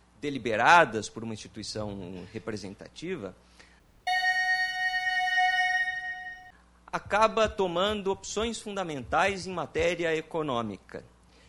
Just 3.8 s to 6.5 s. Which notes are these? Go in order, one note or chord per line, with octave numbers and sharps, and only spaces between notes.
F#5 A#6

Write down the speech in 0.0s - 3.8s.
deliberadas por uma instituição representativa,